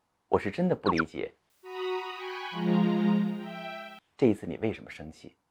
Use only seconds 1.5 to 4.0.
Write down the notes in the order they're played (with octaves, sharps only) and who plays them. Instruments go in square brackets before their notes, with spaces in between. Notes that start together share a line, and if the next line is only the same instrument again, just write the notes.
[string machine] F#4 A#5 B5 D#6
G5 G#5 B5 C#6 F#6
F3 G#3 F4 A#5
E5 G5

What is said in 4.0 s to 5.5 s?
这一次你为什么生气。